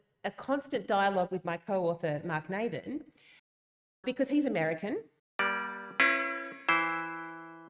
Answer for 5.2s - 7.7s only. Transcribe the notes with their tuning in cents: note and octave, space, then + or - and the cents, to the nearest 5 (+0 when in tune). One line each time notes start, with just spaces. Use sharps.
G3 +0 A#3 +40 D5 +0
C#4 -30 E4 +35 B4 +0
E3 +0 E4 +0 C5 +0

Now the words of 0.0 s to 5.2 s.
a constant dialogue with my co-author Mark Navin because he's American